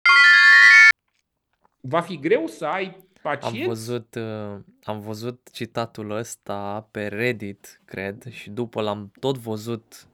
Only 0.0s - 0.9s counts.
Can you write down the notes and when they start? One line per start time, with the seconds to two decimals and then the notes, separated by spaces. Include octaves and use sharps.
0.06 C#6 F6 C7
0.16 B6
0.24 A6
0.33 G#6
0.43 A6
0.52 A#6
0.62 B6
0.71 C#7